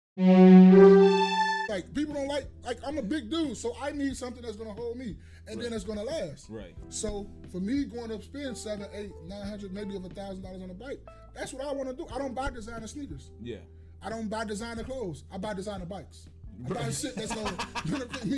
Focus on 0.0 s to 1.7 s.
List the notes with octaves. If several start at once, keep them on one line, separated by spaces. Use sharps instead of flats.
F#3
G4
A5